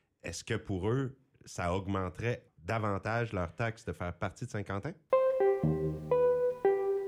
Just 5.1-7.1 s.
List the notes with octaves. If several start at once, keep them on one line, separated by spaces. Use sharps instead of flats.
C5
G4
D#2
B4
G4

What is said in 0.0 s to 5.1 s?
est-ce que pour eux, ça augmenterait davantage leur taxe de faire partie de Saint-Quentin?